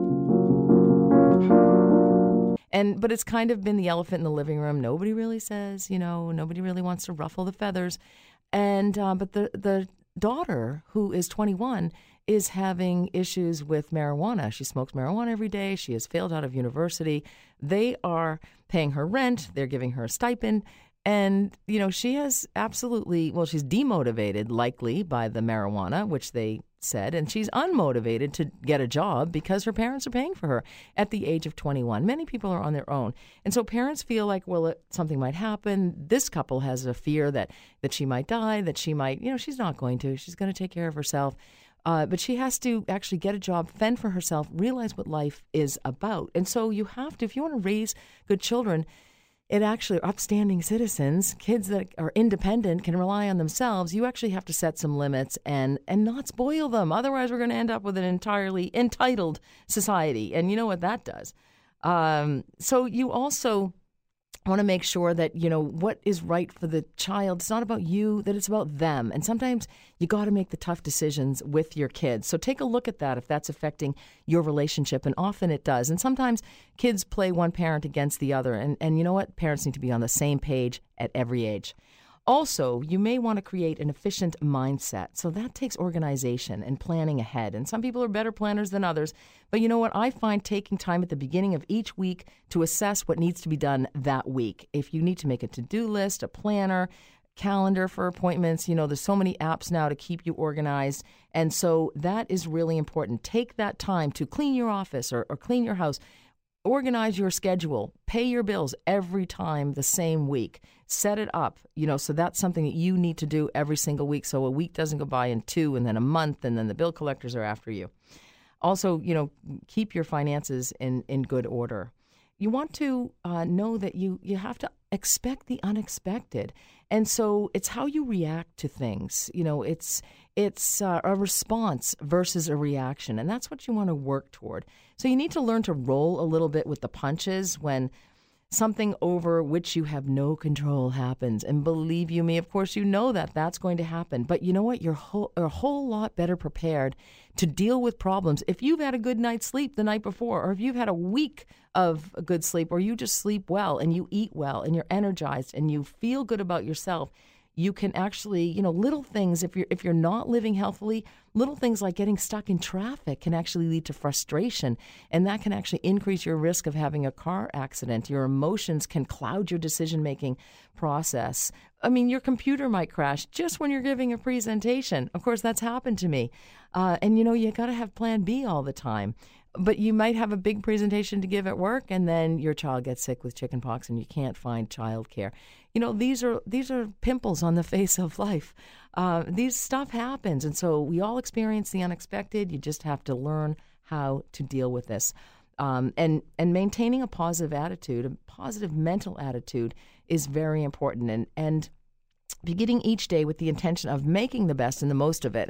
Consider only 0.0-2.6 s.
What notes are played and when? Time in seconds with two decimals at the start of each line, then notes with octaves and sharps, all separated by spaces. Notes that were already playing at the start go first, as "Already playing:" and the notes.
Already playing: F#3 A#3 C#4 F4
0.09 C#3
0.29 F#3 A#3 C#4 F4
0.49 C#3
0.69 F#3 A#3 C#4 F4
0.89 C#3
1.09 F#3 A#3 C#4 F4
1.29 F#3
1.50 A#3 D4 F4
1.69 F#3
1.89 A#3 D4 F4
2.10 F#3
2.29 A#3 D4 F4